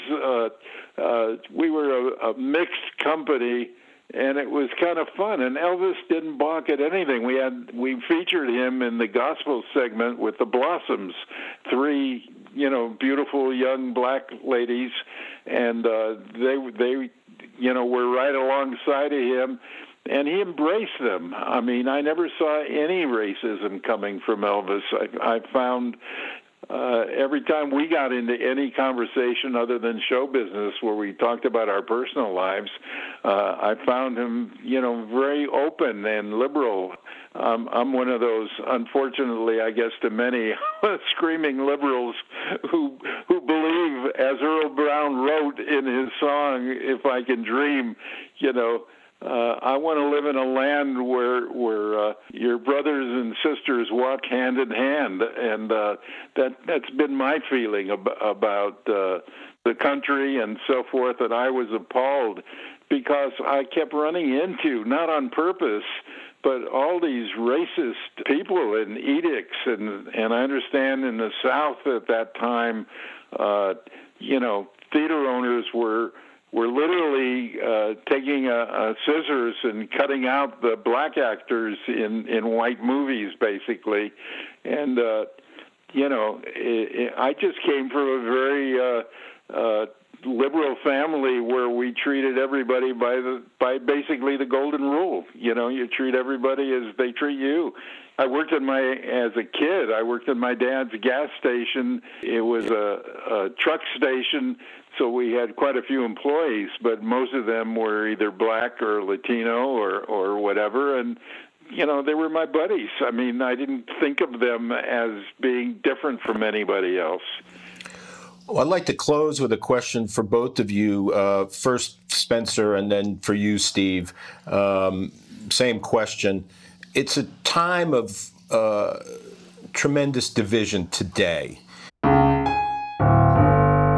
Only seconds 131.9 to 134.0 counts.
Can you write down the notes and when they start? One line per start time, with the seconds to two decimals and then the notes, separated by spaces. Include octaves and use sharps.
132.04 C#2
132.46 G#5
133.00 D1
133.35 G1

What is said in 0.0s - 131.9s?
Uh, uh, we were a, a mixed company and it was kind of fun. And Elvis didn't balk at anything. We had we featured him in the gospel segment with the Blossoms, three you know beautiful young black ladies, and uh, they they you know were right alongside of him. And he embraced them. I mean, I never saw any racism coming from Elvis. I, I found uh, every time we got into any conversation other than show business where we talked about our personal lives, uh, I found him, you know, very open and liberal. Um, I'm one of those, unfortunately, I guess to many, screaming liberals who who believe, as Earl Brown wrote in his song "If I Can Dream," you know uh, I want to live in a land where where uh, your brothers and sisters walk hand in hand, and uh, that that's been my feeling ab- about uh, the country and so forth. And I was appalled because I kept running into, not on purpose, but all these racist people and edicts, and and I understand in the South at that time, uh, you know, theater owners were were literally uh, taking a, a scissors and cutting out the black actors in in white movies, basically, and uh, you know, it, it, I just came from a very uh, uh, liberal family where we treated everybody by the by basically the golden rule. You know, you treat everybody as they treat you. I worked in my as a kid. I worked in my dad's gas station. It was a, a truck station, so we had quite a few employees, but most of them were either black or Latino or or whatever, and you know they were my buddies. I mean, I didn't think of them as being different from anybody else. Well, I'd like to close with a question for both of you. Uh, first, Spencer, and then for you, Steve. Um, same question. It's a time of uh, tremendous division today.